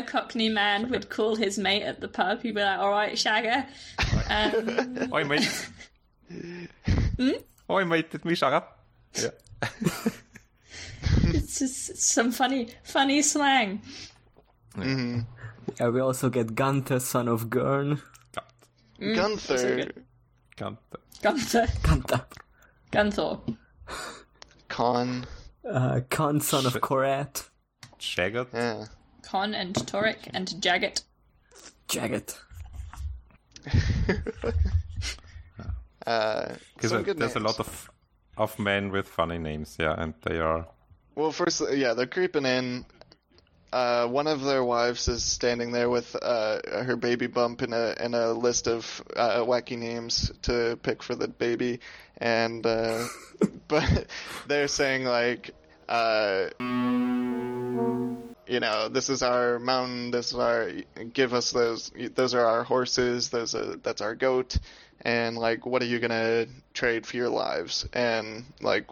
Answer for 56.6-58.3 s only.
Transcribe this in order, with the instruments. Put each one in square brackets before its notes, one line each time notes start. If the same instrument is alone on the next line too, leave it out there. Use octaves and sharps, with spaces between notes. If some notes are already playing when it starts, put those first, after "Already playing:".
Already playing: [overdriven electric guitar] B2
[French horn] B3
A#3
A#3